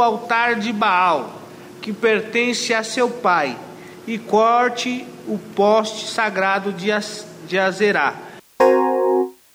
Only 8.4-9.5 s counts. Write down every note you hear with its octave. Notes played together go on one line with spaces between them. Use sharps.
C4 F#4 A#4 C5 G#5 A#5